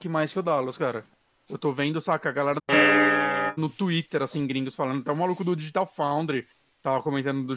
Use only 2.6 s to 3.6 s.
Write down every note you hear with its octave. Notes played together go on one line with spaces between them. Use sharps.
G2 C#3